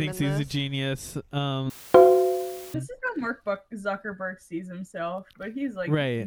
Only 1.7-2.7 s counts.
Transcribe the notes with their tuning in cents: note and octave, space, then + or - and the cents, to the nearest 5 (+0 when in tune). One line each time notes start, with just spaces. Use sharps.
F#4 +0 C5 -35 F5 -30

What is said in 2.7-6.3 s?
This is how Mark Zuckerberg sees himself, but he's like Right.